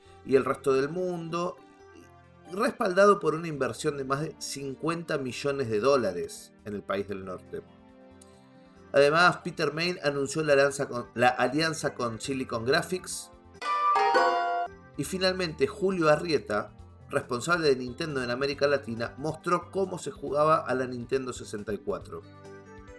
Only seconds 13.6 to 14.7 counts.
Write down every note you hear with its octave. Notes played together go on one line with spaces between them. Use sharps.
B4 D5
G#4 A#4 G5 A#5
F4 B4 F5 C#6 F#6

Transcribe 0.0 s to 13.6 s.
y el resto del mundo, respaldado por una inversión de más de 50 millones de dólares en el país del norte. Además, Peter Main anunció la alianza con, Silicon Graphics